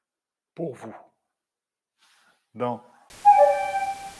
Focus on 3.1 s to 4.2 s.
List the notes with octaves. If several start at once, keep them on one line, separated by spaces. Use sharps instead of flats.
G#5
G5
D5
G5